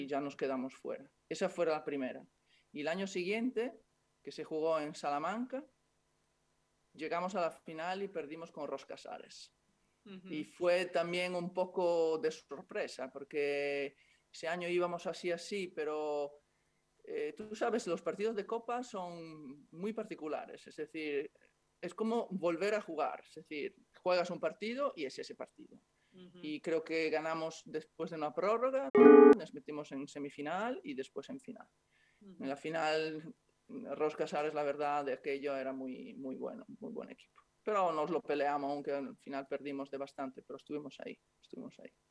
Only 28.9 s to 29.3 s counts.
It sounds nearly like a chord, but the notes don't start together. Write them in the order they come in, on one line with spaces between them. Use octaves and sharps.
G#4 B3 A4 D4 C4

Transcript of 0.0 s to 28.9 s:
mm. ya nos quedamos fuera. Esa fue la primera. Y el año siguiente, que se jugó en Salamanca, llegamos a la final y perdimos con Roscasares. Y fue también un poco de sorpresa, porque ese año íbamos así, así, pero eh, tú sabes, los partidos de Copa son muy particulares, es decir, es como volver a jugar, es decir, juegas un partido y es ese partido. Y creo que ganamos después de una prórroga,